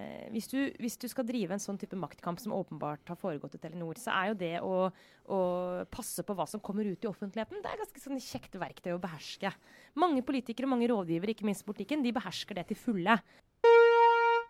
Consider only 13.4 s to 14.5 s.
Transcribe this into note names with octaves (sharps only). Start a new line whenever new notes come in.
A#4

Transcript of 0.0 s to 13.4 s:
hvis, du, hvis, du, skal drive en sånn type maktkamp som åpenbart har foregått i Telenor, så er jo det å, å, passe på hva som kommer ut i offentligheten, det er ganske sånn kjekt verktøy å beherske. Mange politikere og mange rådgivere, ikke minst politikken, de behersker det til fulle.